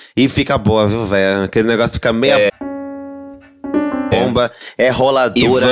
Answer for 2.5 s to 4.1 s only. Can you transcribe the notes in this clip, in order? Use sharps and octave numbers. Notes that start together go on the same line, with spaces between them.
C#4
C#4
D4
C4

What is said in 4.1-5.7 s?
bomba, é E roladura.